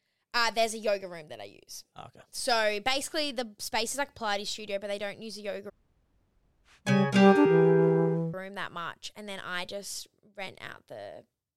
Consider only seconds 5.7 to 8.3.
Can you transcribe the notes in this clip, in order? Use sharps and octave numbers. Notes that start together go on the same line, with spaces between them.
C#3 G3 G#5
G3 G4 G#4 A#4
D4
E3